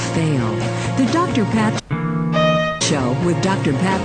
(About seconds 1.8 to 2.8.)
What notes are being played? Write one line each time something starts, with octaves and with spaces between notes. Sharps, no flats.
D3 E3 A#3
D#5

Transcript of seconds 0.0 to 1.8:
fail? The Dr. Pat